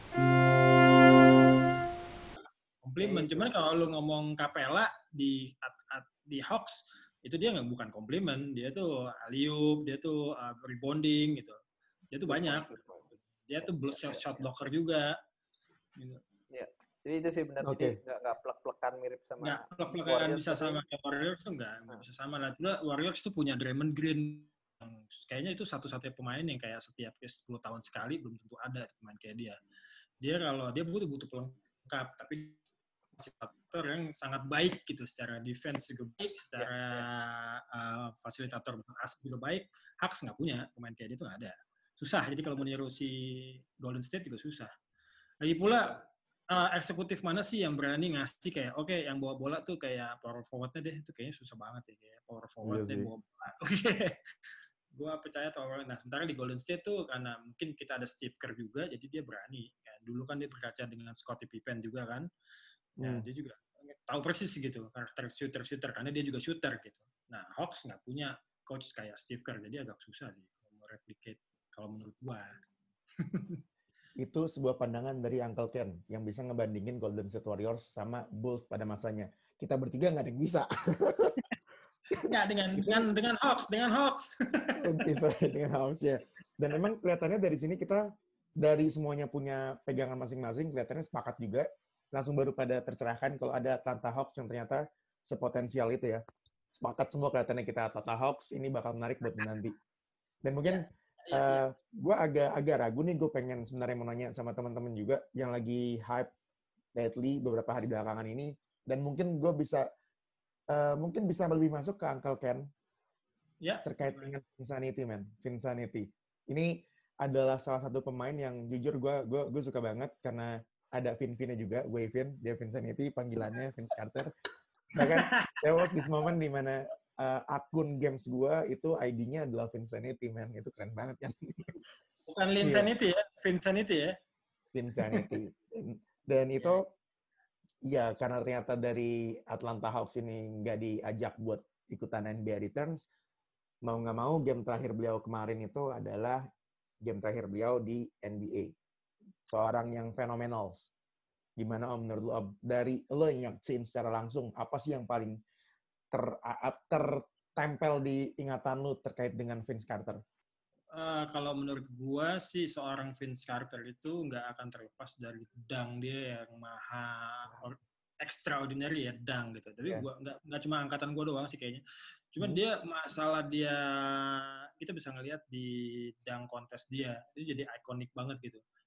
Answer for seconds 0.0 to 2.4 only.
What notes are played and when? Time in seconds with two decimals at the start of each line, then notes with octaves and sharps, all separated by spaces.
0.18 C3 F4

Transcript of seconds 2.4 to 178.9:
Komplimen. Cuman kalau lu ngomong Capella di at, at, di Hawks, itu dia nggak bukan komplimen. Dia tuh aliup, dia tuh uh, rebounding gitu. Dia tuh banyak dia tuh shot, shot blocker juga. Gitu. Jadi itu sih benar. Okay. Jadi nggak nggak plek-plekan mirip sama. Nggak plek-plekan bisa sama kayak Warriors tuh nggak nah. bisa sama lah. Warriors tuh punya Draymond Green yang kayaknya itu satu-satunya pemain yang kayak setiap 10 tahun sekali belum tentu ada pemain kayak dia. Dia kalau dia butuh butuh pelengkap tapi fasilitator yang sangat baik gitu secara defense juga baik, secara ya, ya. Uh, fasilitator asik juga baik. Haks nggak punya pemain kayak dia tuh nggak ada susah. Jadi kalau meniru si Golden State juga susah. Lagi pula uh, eksekutif mana sih yang berani ngasih kayak oke okay, yang bawa bola tuh kayak power forwardnya deh itu kayaknya susah banget ya kayak power forwardnya iya bawa bola. Oke. Okay. gue percaya power nah sementara di Golden State tuh karena mungkin kita ada Steve Kerr juga jadi dia berani dulu kan dia berkaca dengan Scottie Pippen juga kan ya hmm. dia juga tahu persis gitu karakter shooter shooter karena dia juga shooter gitu nah Hawks nggak punya coach kayak Steve Kerr jadi agak susah sih mau replicate kalau menurut gua. itu sebuah pandangan dari Uncle Ken yang bisa ngebandingin Golden State Warriors sama Bulls pada masanya. Kita bertiga nggak ada yang bisa. Nggak dengan dengan dengan Hawks, dengan Hawks. bisa dengan Hawks ya. Dan emang kelihatannya dari sini kita dari semuanya punya pegangan masing-masing, kelihatannya sepakat juga. Langsung baru pada tercerahkan kalau ada Atlanta Hawks yang ternyata sepotensial itu ya. Sepakat semua kelihatannya kita Atlanta Hawks ini bakal menarik buat nanti. Dan mungkin ya uh, ya. Eh, gue agak agak ragu nih gue pengen sebenarnya mau nanya sama teman-teman juga yang lagi hype lately beberapa hari belakangan ini dan mungkin gue bisa uh, mungkin bisa lebih masuk ke Uncle Ken ya. terkait dengan Vinsanity man Vinsanity ini adalah salah satu pemain yang jujur gue gue gue suka banget karena ada Vin Vinnya juga, gue Vin, dia Vinsanity, panggilannya Vince Carter. Bahkan there was this moment di mana uh, akun games gua itu ID-nya adalah Vincenity, man. Itu keren banget kan. Bukan Linsanity ya, Vincenity ya. Vincenity. Dan, dan itu ya karena ternyata dari Atlanta Hawks ini nggak diajak buat ikutan NBA Returns, mau nggak mau game terakhir beliau kemarin itu adalah game terakhir beliau di NBA. Seorang yang fenomenal. Gimana om menurut lo om? Dari lo yang nyaksiin secara langsung, apa sih yang paling ter, tertempel di ingatan lu terkait dengan Vince Carter? Uh, kalau menurut gua sih seorang Vince Carter itu nggak akan terlepas dari dang dia yang maha extraordinary ya dang gitu. Tapi yeah. gua nggak nggak cuma angkatan gua doang sih kayaknya. Cuman hmm. dia masalah dia kita bisa ngelihat di dang kontes dia itu jadi ikonik banget gitu.